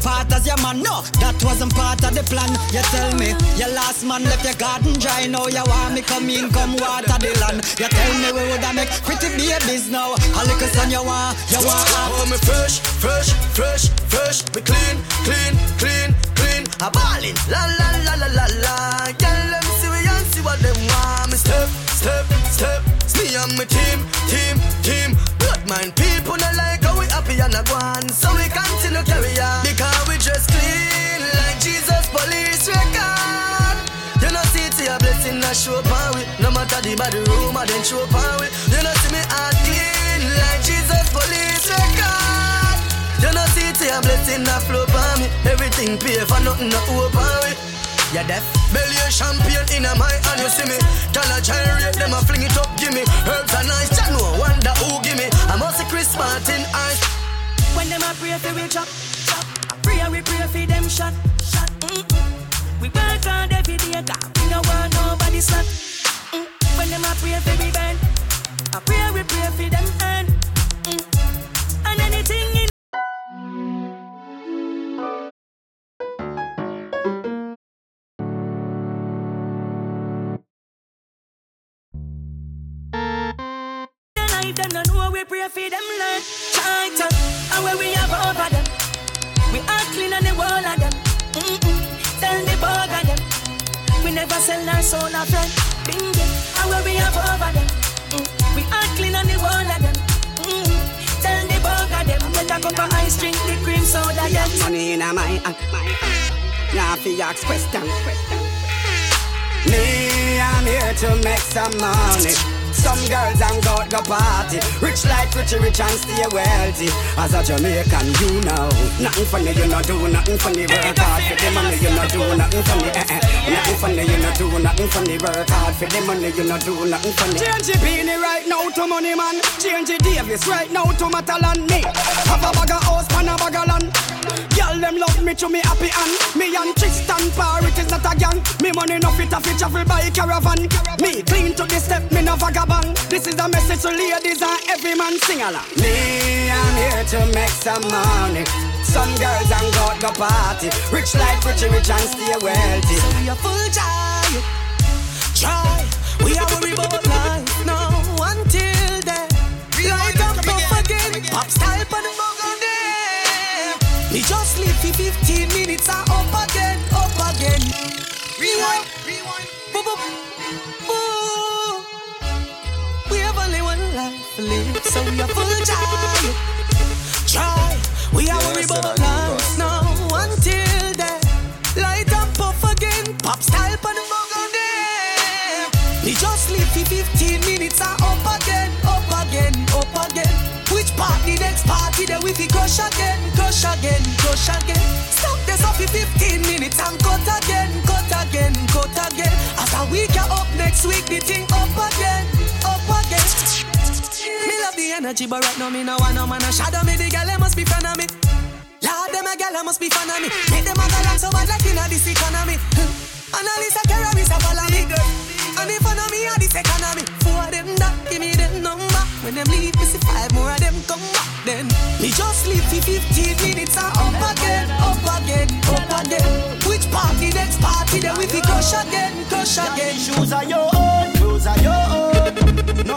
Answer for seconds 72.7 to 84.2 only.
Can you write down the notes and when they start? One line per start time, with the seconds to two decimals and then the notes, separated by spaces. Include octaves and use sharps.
72.93 F#5 B5
73.25 F#3 B3
74.11 C#4 A4
74.45 E4
74.98 B3 D5
76.00 B4
76.19 D2
76.37 G#5
76.58 G#1
76.93 C#5
77.04 G3
77.24 A#3
78.19 A2 D3 F#3
81.94 D2
82.93 A#3 A4
83.39 C4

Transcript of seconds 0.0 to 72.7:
part as your man, no, that wasn't part of the plan. You tell me, your last man left your garden dry. Now you want me come in, come water the land. You tell me we woulda make pretty babies now. A little son you want, you want. Oh, me fresh, fresh, fresh, fresh. Me clean, we. No the rumor then show upon we. You know see me clean like Jesus police record. You know see a blessing a flow upon me. Everything pay for nothing no open we. Yeah, deaf. Belly a champion in a my hand, you see me. Tell a gyrate, them a fling it up, give me. Herbs are nice, ya know, wonder who give me. I'm also Chris Martin, eyes. When them a pray for we chop, chop. Pray we pray for them shot, shot. Mm-mm. We work hard every day, God. We no want nobody slack. Mm. When them a pray for we burn, I pray we pray for them earn. Mm. And anything in